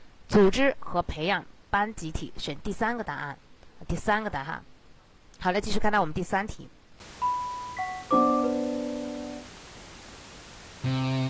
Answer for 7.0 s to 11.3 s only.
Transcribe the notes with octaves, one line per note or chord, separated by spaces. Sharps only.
B5
F#5 C#6 B6
B3 D4 C5 D6
B4
C3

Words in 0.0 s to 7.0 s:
组织和培养班集体，选第三个答案，第三个答案。好了，继续看到我们第三题，